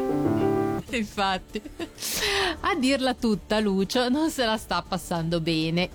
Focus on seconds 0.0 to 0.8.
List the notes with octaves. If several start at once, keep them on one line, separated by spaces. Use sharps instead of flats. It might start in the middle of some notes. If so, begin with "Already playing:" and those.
Already playing: C4 G4
D3
A2
G4
G4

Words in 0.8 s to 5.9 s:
Infatti. A dirla tutta, Lucio non se la sta passando bene.